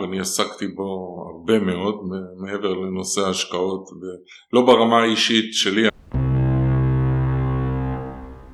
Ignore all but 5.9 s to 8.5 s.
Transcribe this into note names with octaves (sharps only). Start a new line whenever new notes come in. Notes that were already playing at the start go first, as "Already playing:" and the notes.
C2 C3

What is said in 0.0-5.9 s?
אני עסקתי בו הרבה מאוד מעבר לנושא ההשקעות לא ברמה האישית שלי